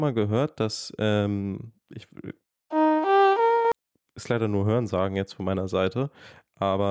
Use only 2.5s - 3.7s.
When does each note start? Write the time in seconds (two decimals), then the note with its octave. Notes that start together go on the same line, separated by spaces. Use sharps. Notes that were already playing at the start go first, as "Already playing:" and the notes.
2.73 D#4
3.06 G4
3.39 A#4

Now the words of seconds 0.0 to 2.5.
mal gehört, dass ähm, ich